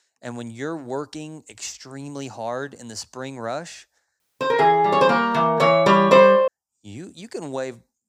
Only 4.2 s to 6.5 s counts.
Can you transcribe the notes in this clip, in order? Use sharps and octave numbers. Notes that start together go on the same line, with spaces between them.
C5
A#4
E3 G#4
G3
C#5
C5
A#3 A#4
E3
E3 C#5
G3 C#5
G3 C5